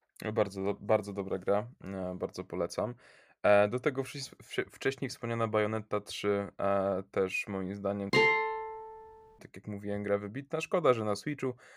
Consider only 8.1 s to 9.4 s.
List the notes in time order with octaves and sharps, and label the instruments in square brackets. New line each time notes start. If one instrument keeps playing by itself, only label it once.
[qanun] A4 A#5 C6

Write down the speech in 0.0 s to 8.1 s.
Bardzo, bardzo dobra gra, e, bardzo polecam. E, do tego wcześniej wspomniana Bayonetta 3 e, też moim zdaniem,